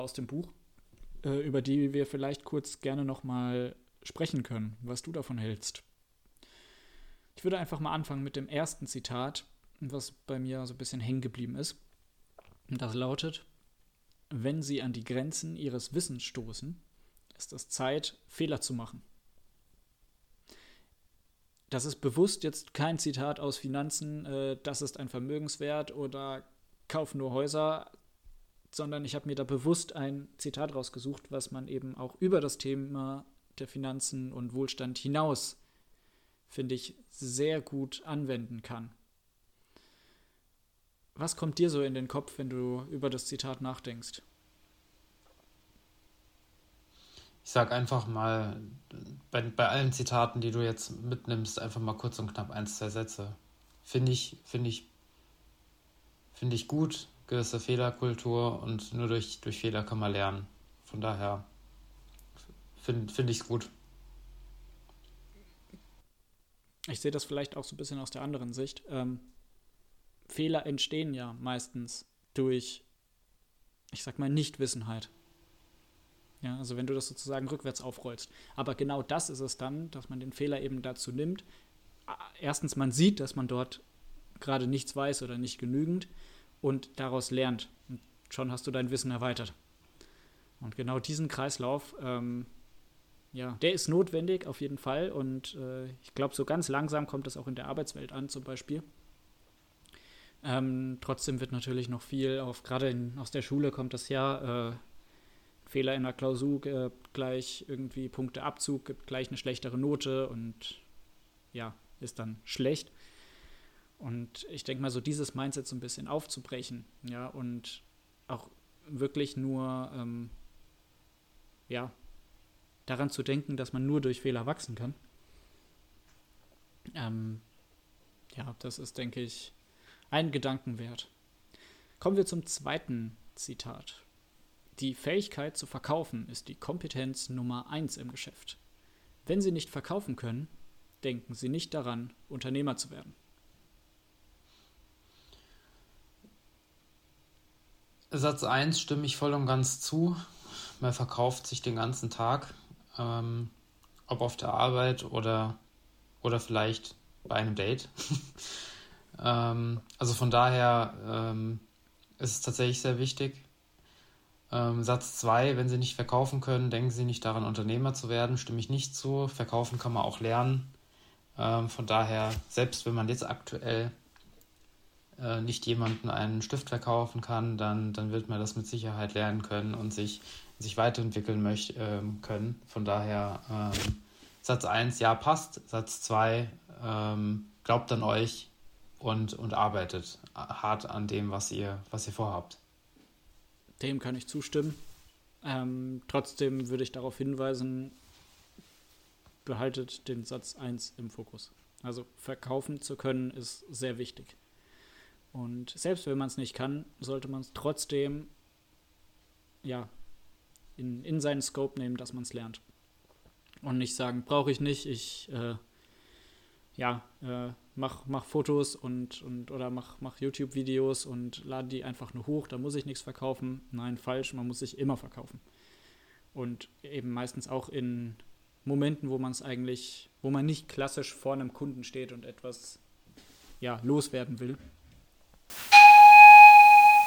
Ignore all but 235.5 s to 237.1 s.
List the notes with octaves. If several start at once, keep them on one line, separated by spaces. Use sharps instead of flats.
G#5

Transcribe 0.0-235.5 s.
aus dem Buch, äh, über die wir vielleicht kurz gerne nochmal sprechen können, was du davon hältst. Ich würde einfach mal anfangen mit dem ersten Zitat, was bei mir so ein bisschen hängen geblieben ist. Und das lautet, wenn Sie an die Grenzen Ihres Wissens stoßen, ist es Zeit, Fehler zu machen. Das ist bewusst jetzt kein Zitat aus Finanzen, äh, das ist ein Vermögenswert oder kauf nur Häuser, sondern ich habe mir da bewusst ein Zitat rausgesucht, was man eben auch über das Thema der Finanzen und Wohlstand hinaus, finde ich, sehr gut anwenden kann. Was kommt dir so in den Kopf, wenn du über das Zitat nachdenkst? Ich sag einfach mal, bei, bei allen Zitaten, die du jetzt mitnimmst, einfach mal kurz und knapp ein, zwei Sätze. Finde ich, finde ich, finde ich gut, gewisse Fehlerkultur und nur durch, durch Fehler kann man lernen. Von daher finde find ich es gut. Ich sehe das vielleicht auch so ein bisschen aus der anderen Sicht. Ähm, Fehler entstehen ja meistens durch, ich sag mal, Nichtwissenheit. Ja, also wenn du das sozusagen rückwärts aufrollst. Aber genau das ist es dann, dass man den Fehler eben dazu nimmt. Erstens, man sieht, dass man dort gerade nichts weiß oder nicht genügend und daraus lernt. Und schon hast du dein Wissen erweitert. Und genau diesen Kreislauf, ähm, ja, der ist notwendig auf jeden Fall. Und äh, ich glaube, so ganz langsam kommt das auch in der Arbeitswelt an, zum Beispiel. Ähm, trotzdem wird natürlich noch viel auf, gerade aus der Schule kommt das ja, äh, Fehler in der Klausur äh, gleich irgendwie Punkteabzug, gibt gleich eine schlechtere Note und ja, ist dann schlecht. Und ich denke mal, so dieses Mindset so ein bisschen aufzubrechen, ja, und auch wirklich nur, ähm, ja, daran zu denken, dass man nur durch Fehler wachsen kann. Ähm, ja, das ist, denke ich, ein Gedanken wert. Kommen wir zum zweiten Zitat. Die Fähigkeit zu verkaufen ist die Kompetenz Nummer eins im Geschäft. Wenn Sie nicht verkaufen können, denken Sie nicht daran, Unternehmer zu werden. Satz 1 stimme ich voll und ganz zu. Man verkauft sich den ganzen Tag, ähm, ob auf der Arbeit oder, oder vielleicht bei einem Date. ähm, also von daher ähm, ist es tatsächlich sehr wichtig. Ähm, Satz 2, wenn Sie nicht verkaufen können, denken Sie nicht daran, Unternehmer zu werden, stimme ich nicht zu. Verkaufen kann man auch lernen. Ähm, von daher, selbst wenn man jetzt aktuell äh, nicht jemanden einen Stift verkaufen kann, dann, dann wird man das mit Sicherheit lernen können und sich, sich weiterentwickeln möcht, äh, können. Von daher, ähm, Satz 1, ja, passt. Satz 2, ähm, glaubt an euch und, und arbeitet hart an dem, was ihr, was ihr vorhabt. Dem kann ich zustimmen. Ähm, trotzdem würde ich darauf hinweisen, behaltet den Satz 1 im Fokus. Also verkaufen zu können ist sehr wichtig. Und selbst wenn man es nicht kann, sollte man es trotzdem ja, in, in seinen Scope nehmen, dass man es lernt. Und nicht sagen, brauche ich nicht, ich äh, ja, äh, mach, mach Fotos und, und oder mach, mach YouTube-Videos und lade die einfach nur hoch, da muss ich nichts verkaufen. Nein, falsch, man muss sich immer verkaufen. Und eben meistens auch in Momenten, wo man es eigentlich, wo man nicht klassisch vor einem Kunden steht und etwas ja, loswerden will,